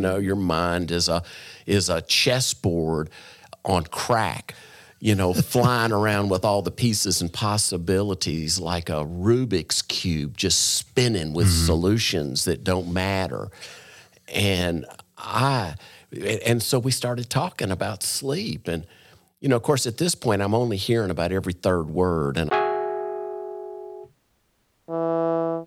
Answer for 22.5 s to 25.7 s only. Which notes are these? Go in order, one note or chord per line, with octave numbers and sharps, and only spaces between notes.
F#4 G#4 E5 G#5
E3